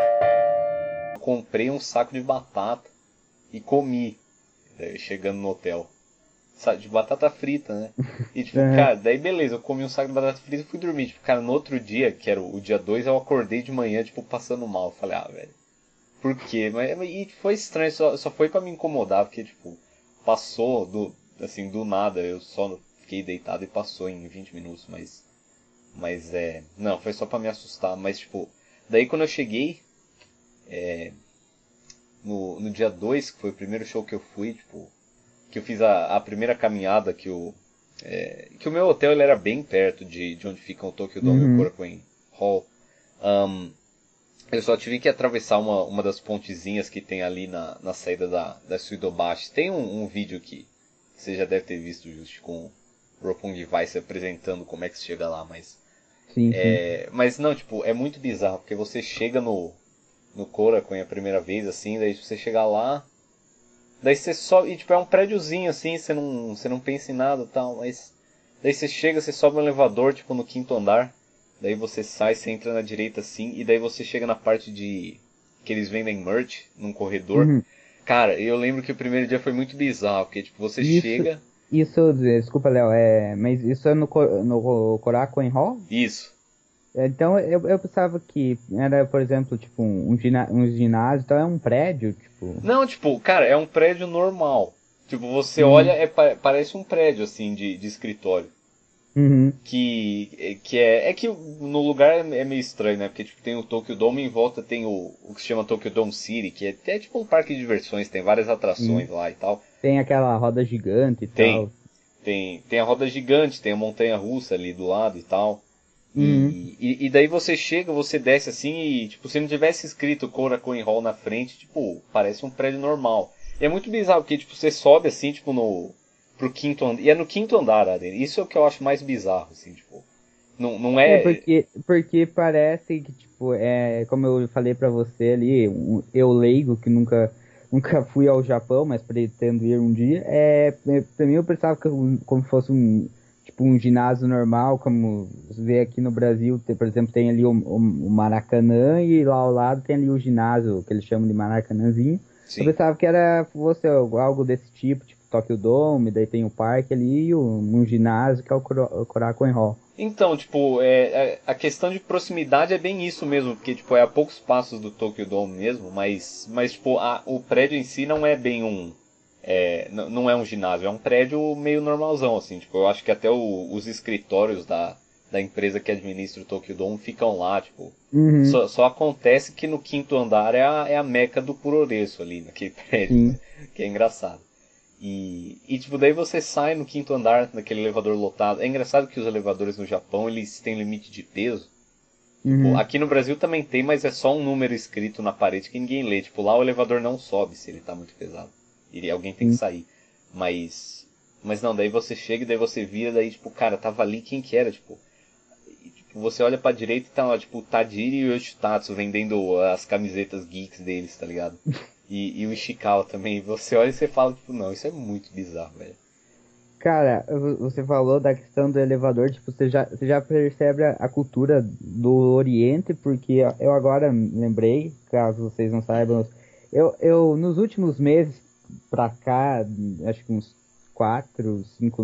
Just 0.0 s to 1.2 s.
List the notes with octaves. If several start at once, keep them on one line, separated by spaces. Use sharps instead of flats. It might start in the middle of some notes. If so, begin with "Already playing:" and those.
Already playing: D5 F5
D5 F5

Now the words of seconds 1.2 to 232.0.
comprei um saco de batata e comi, né, chegando no hotel. De batata frita, né? E, tipo, é. cara, daí beleza, eu comi um saco de batata frita e fui dormir. Tipo, cara, no outro dia, que era o, o dia 2, eu acordei de manhã, tipo, passando mal. Eu falei, ah, velho por quê. Mas e foi estranho, só, só foi para me incomodar, porque, tipo, passou do, assim, do nada. Eu só fiquei deitado e passou em 20 minutos, mas. Mas é. Não, foi só para me assustar. Mas, tipo, daí quando eu cheguei. É, no, no dia 2, que foi o primeiro show que eu fui, tipo. Que eu fiz a, a primeira caminhada que o. É, que o meu hotel ele era bem perto de, de onde fica o Tokyo Dome uhum. e o Korakuen Hall. Um, eu só tive que atravessar uma, uma das pontezinhas que tem ali na, na saída da, da Suidobashi. Tem um, um vídeo que você já deve ter visto, Just, com o Roppongi Vice apresentando como é que se chega lá, mas... Sim, é, Mas não, tipo, é muito bizarro, porque você chega no, no Korakuen a primeira vez, assim, daí você chegar lá... Daí você sobe, e tipo, é um prédiozinho assim, você não, você não pensa em nada e tal, mas. Daí você chega, você sobe um elevador, tipo, no quinto andar. Daí você sai, você entra na direita assim, e daí você chega na parte de. que eles vendem merch, num corredor. Uhum. Cara, eu lembro que o primeiro dia foi muito bizarro, porque tipo, você Isso. chega. Isso, desculpa, Léo, é, mas isso é no, no Korakuen Hall? Isso. Então eu, eu pensava que era, por exemplo, tipo um, um, gina- um ginásio, então é um prédio, tipo. Não, tipo, cara, é um prédio normal. Tipo, você Hum. olha, é, pa- parece um prédio, assim, de, de escritório. Uhum. Que, que é. É que no lugar é é meio estranho, né? Porque tipo, tem o Tokyo Dome e em volta tem o, o que se chama Tokyo Dome City, que é, é tipo um parque de diversões, tem várias atrações lá e tal. Tem aquela roda gigante e Tem. tal. Tem, tem a roda gigante, tem a montanha russa ali do lado e tal. Uhum. E, e, e daí você chega, você desce assim e, tipo, se não tivesse escrito Korakuen Hall na frente, tipo, parece um prédio normal. E é muito bizarro, porque, tipo, você sobe assim, tipo, no. Pro quinto andar. E é no quinto andar, Aden. Isso é o que eu acho mais bizarro, assim, tipo. Não, não é. É, porque, porque parece que, tipo, é, como eu falei pra você ali, um- eu leigo que nunca, nunca fui ao Japão, mas pretendo ir um dia, é, é, pra mim eu pensava que como fosse um, tipo, um ginásio normal, como você vê aqui no Brasil, tem, por exemplo, tem ali o, o- o Maracanã e lá ao lado tem ali o ginásio, que eles chamam de Maracanãzinho. Sim. Eu pensava que era fosse algo desse tipo, tipo Tokyo Dome, daí tem o parque ali e o- um ginásio que é o Korakuen Hall. Então, tipo, é, é- a questão de proximidade é bem isso mesmo, porque, tipo, é a poucos passos do Tokyo Dome mesmo, mas, mas tipo, a- o prédio em si não é bem um... é, não é um ginásio, é um prédio meio normalzão, assim, tipo, eu acho que até o- os escritórios da, da empresa que administra o Tokyo Dome ficam lá, tipo, Uhum. só, só acontece que no quinto andar é a, é a meca do puroreço ali, naquele prédio, né? que é engraçado. E, e, tipo, daí você sai no quinto andar, naquele elevador lotado. É engraçado que os elevadores no Japão, eles têm limite de peso. Uhum. Pô, Aqui no Brasil também tem, mas é só um número escrito na parede que ninguém lê. Tipo, lá o elevador não sobe se ele tá muito pesado. E alguém tem que Sim. sair. Mas. Mas não, daí você chega e daí você vira, daí, tipo, cara, tava ali quem que era, tipo. e, tipo, você olha pra direita e tá lá, tipo, o Tajiri e o Yoshitatsu vendendo as camisetas geeks deles, tá ligado? E, e o Ishikawa também. Você olha e você fala, tipo, não, isso é muito bizarro, velho. Cara, vo- você falou da questão do elevador, tipo, você já, você já percebe a, a cultura do Oriente, porque eu agora lembrei, caso vocês não saibam, eu, eu nos últimos meses pra cá, acho que uns quatro, cinco